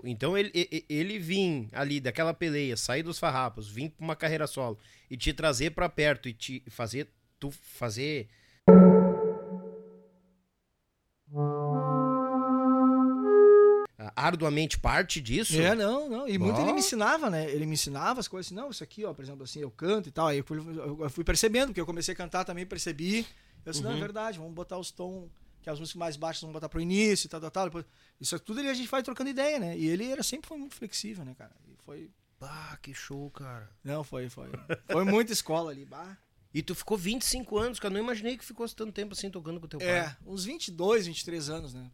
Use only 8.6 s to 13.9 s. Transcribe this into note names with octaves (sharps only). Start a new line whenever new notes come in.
F#3 A4
D3
C4
G#4